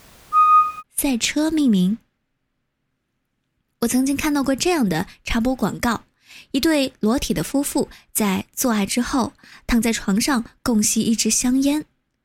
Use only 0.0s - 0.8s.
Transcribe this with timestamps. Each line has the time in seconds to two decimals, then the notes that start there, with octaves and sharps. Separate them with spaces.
0.33 D#6